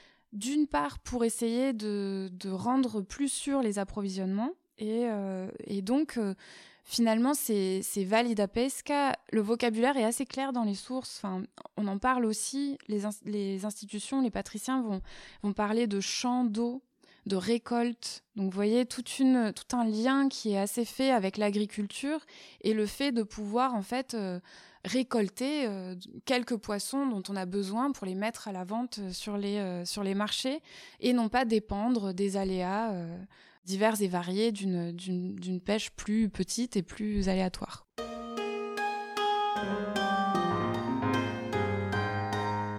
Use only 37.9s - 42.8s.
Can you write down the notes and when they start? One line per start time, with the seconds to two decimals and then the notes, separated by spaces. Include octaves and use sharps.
37.98 A#3 D#5
38.37 G#4
38.77 G#5
39.17 G#4
39.56 G#3 C5
39.63 G3
39.71 G#3
39.95 G3 G4
40.34 F3 D#5
40.51 G#2
40.60 A#2
40.74 A#5
40.88 C3
41.02 G#2
41.13 A#2 C5
41.53 G2 G#4
41.92 G#2 G5
42.32 G#2 A#5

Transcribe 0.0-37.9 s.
d'une part pour essayer de, rendre plus sûrs les approvisionnements et, euh, donc euh, finalement c'est valida pesca. Le vocabulaire est assez clair dans les sources. Enfin on en parle aussi. Les, les institutions les patriciens vont vont parler de champs d'eau de récolte. Donc vous voyez toute une, tout un lien qui est assez fait avec l'agriculture et le fait de pouvoir en fait euh, récolter euh, quelques poissons dont on a besoin pour les mettre à la vente sur les, euh, sur les marchés et non pas dépendre des aléas divers et variés d'une pêche plus petite et plus aléatoire.